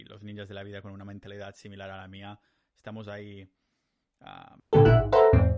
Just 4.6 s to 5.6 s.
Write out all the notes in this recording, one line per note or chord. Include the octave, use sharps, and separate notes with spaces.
A2 D3 B3 G4 A4
G1 A#2 E4 E5 F#5 F#6
G#1
A4 B4 C5 E5 F#5 A#5
E2 G#2 C4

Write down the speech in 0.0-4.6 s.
los ninjas de la vida con una mentalidad similar a la mía. Estamos ahí ah,